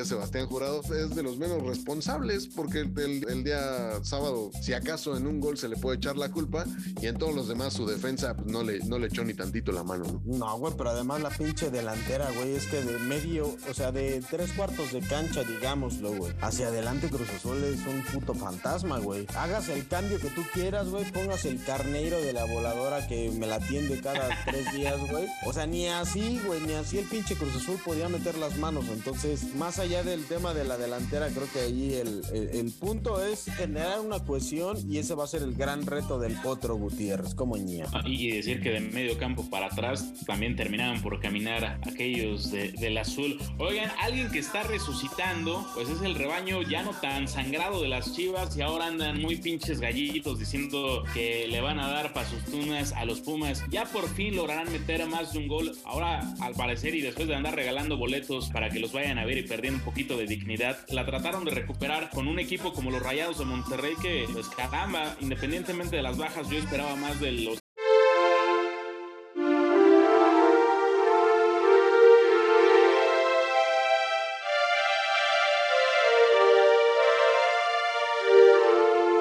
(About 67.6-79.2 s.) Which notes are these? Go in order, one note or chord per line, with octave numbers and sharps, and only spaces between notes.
A4 C5
F4 A4
D4 F4
E4 G4
F4 A4
G4 A#4
F4 A4
G4 A#4
G4 A#4
F4 A4
G4 A#4
C5 E5
E5 G5
D5 F5
E5 G5
D5 F5
C5 E5
A#4 D5
G4 A#4
A#4 D5
C5 E5
D5 F5
A#4 D5
G4 A#4
F4 A4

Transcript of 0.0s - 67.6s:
es Sebastián Jurado es de los menos responsables porque el, día sábado, si acaso en un gol se le puede echar la culpa y en todos los demás su defensa pues, no, le, no le echó ni tantito la mano, ¿no? No, güey, pero además la pinche delantera, güey, es que de medio, o sea, de tres cuartos de cancha, digámoslo, güey, hacia adelante Cruz Azul es un puto fantasma, güey. Hagas el cambio que tú quieras, güey, pongas el carneiro de la voladora que me la atiende cada tres días, güey. O sea, ni así, güey, ni así el pinche Cruz Azul podía meter las manos. Entonces, más allá del tema de la delantera, creo que ahí el, el- punto es generar una cohesión y ese va a ser el gran reto del Potro Gutiérrez, como ñía. Ah, Y decir que de medio campo para atrás también terminaban por caminar aquellos de- del azul. Oigan, alguien que está resucitando, pues es el rebaño ya no tan sangrado de las chivas y ahora andan muy pinches gallitos diciendo que le van a dar pa' sus tunas a los Pumas. Ya por fin lograrán meter más de un gol. Ahora, al parecer, y después de andar regalando boletos para que los vayan a ver y perdiendo un poquito de dignidad, la trataron de recuperar con un equipo como los Rayados de Monterrey que, pues caramba, independientemente de las bajas, yo esperaba más de los